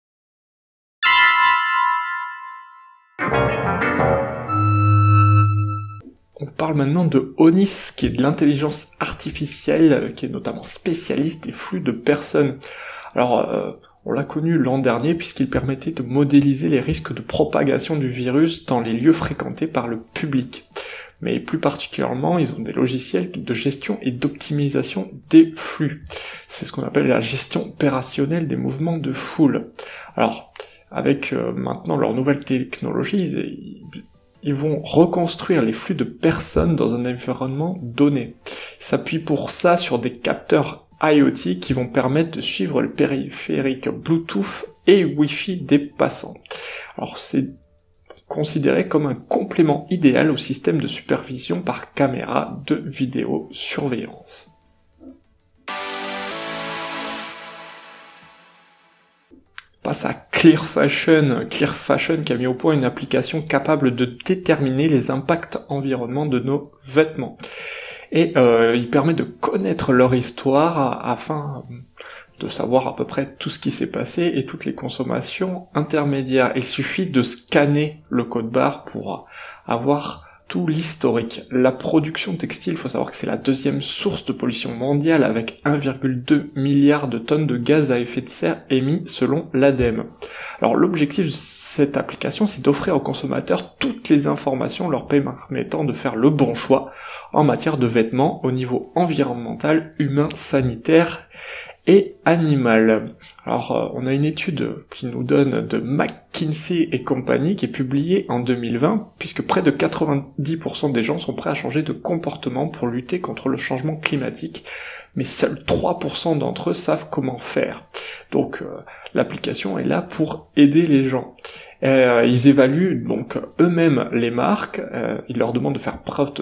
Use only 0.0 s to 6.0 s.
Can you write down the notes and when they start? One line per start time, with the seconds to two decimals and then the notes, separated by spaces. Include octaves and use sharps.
1.03 B5 C6 E6 F6 A6
3.19 F3 B3 C4 D4 D#4 F#4
3.32 C2 A#2 C#4 G#5 A#5
3.49 A4 C#5 D#5
3.64 F2 C#3 G3
3.81 A#3 B3 D4 F#4 A4
3.99 D#2 B2 A3
4.49 G#2 E6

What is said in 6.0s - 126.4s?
On parle maintenant de Onis, qui est de l'intelligence artificielle, euh, qui est notamment spécialiste des flux de personnes. Alors, euh, on l'a connu l'an dernier puisqu'il permettait de modéliser les risques de propagation du virus dans les lieux fréquentés par le public. Mais plus particulièrement, ils ont des logiciels de gestion et d'optimisation des flux. C'est ce qu'on appelle la gestion opérationnelle des mouvements de foule. Alors, avec euh, maintenant leur nouvelle technologie, ils, vont reconstruire les flux de personnes dans un environnement donné. S'appuient pour ça sur des capteurs IoT qui vont permettre de suivre le périphérique Bluetooth et Wi-Fi des passants. Alors c'est considéré comme un complément idéal au système de supervision par caméra de vidéosurveillance. passe à Clear Fashion. Clear Fashion qui a mis au point une application capable de déterminer les impacts environnement de nos vêtements. Et euh, il permet de connaître leur histoire afin de savoir à peu près tout ce qui s'est passé et toutes les consommations intermédiaires. Il suffit de scanner le code barre pour avoir tout l'historique. La production textile, il faut savoir que c'est la deuxième source de pollution mondiale avec 1,2 milliard de tonnes de gaz à effet de serre émis selon l'ADEME. Alors l'objectif de cette application, c'est d'offrir aux consommateurs toutes les informations leur permettant de faire le bon choix en matière de vêtements au niveau environnemental, humain, sanitaire et animal. Alors, euh, on a une étude qui nous donne de McKinsey et compagnie qui est publiée en 2020, puisque près de 90% des gens sont prêts à changer de comportement pour lutter contre le changement climatique, mais seuls 3% d'entre eux savent comment faire. Donc, euh, l'application est là pour aider les gens. Euh, ils évaluent donc eux-mêmes les marques, euh, ils leur demandent de faire preuve de